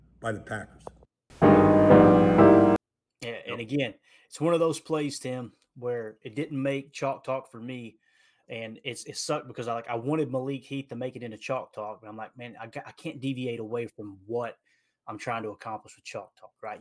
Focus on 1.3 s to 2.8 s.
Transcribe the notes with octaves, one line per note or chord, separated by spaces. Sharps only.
G#1 G2 D#3 G#3 D#4
A#1 G#2 G3 B3 G4
G#2 G3 A#3 E4 G4